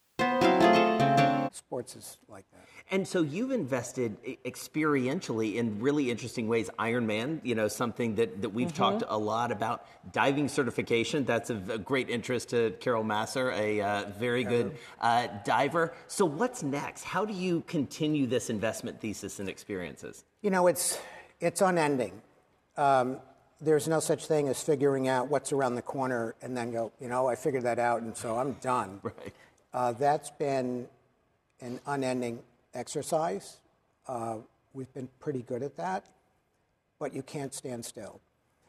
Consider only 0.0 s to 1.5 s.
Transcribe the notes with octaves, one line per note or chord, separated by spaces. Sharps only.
B3 C5
F#3 C4 E4 F5
A3 F4 G#4
A4 D#5 C#6
C#3 C4
C4 D4 C#5